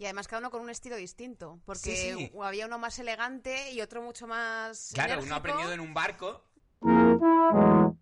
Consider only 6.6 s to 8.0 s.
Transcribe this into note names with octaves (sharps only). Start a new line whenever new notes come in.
F2 A#3 E4 G#4 A#4
E4
E2 A2 E3 F#3 G#3